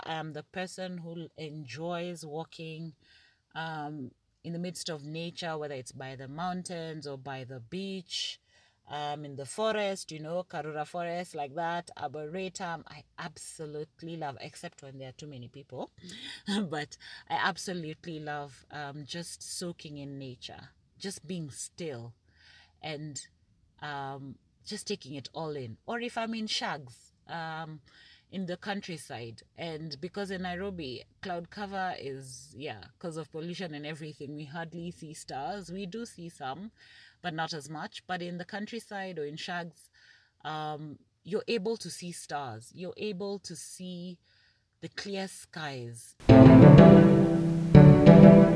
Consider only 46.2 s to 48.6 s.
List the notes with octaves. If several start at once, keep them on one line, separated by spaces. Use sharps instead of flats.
A2 C3
C3 E3
D3 F#3
E3 G3
D3 F#3
E3 G3
E3 G3